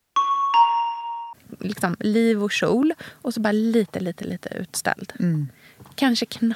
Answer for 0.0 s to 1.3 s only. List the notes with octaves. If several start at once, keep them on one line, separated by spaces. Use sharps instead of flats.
C#6
A#5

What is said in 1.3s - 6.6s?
liksom liv och kjol. Och så bara lite, lite, lite utställd. Kanske